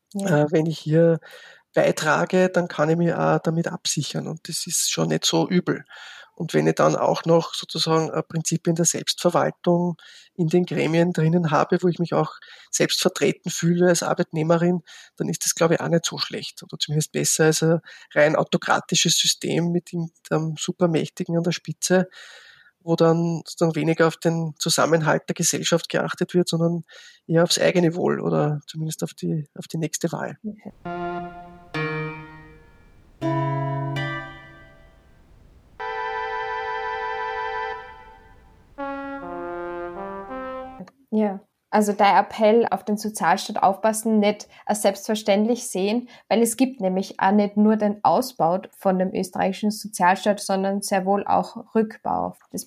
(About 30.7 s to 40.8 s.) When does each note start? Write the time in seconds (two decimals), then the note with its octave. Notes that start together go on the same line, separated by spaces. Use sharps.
30.85 F3
31.74 D#3
33.22 C#3 E4
33.96 D5 G5 B5
35.80 A4 B4 G5
38.78 C#4
39.23 F3
39.96 G3
40.29 C4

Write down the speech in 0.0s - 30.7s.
ja. äh, wenn ich hier beitrage, dann kann ich mich auch damit absichern und das ist schon nicht so übel. Und wenn ich dann auch noch sozusagen Prinzipien der Selbstverwaltung in den Gremien drinnen habe, wo ich mich auch selbst vertreten fühle als Arbeitnehmerin, dann ist das, glaube ich, auch nicht so schlecht. Oder zumindest besser als ein rein autokratisches System mit dem Supermächtigen an der Spitze, wo dann sozusagen weniger auf den Zusammenhalt der Gesellschaft geachtet wird, sondern eher aufs eigene Wohl oder zumindest auf die, auf die nächste Wahl.